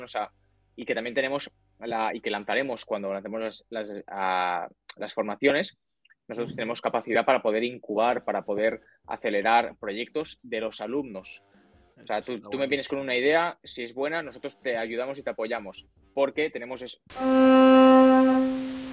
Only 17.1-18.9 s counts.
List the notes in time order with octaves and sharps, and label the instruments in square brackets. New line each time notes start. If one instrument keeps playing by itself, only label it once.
[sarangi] C4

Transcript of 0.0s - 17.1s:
o sea, y que también tenemos la, y que lanzaremos cuando lancemos las, las formaciones, nosotros tenemos capacidad para poder incubar, para poder acelerar proyectos de los alumnos. O sea, tú, me vienes con una idea, si es buena, nosotros te ayudamos y te apoyamos, porque tenemos